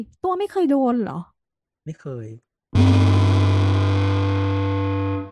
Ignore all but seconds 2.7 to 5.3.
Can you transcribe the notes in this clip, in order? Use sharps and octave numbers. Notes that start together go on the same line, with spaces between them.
G2 B3 C4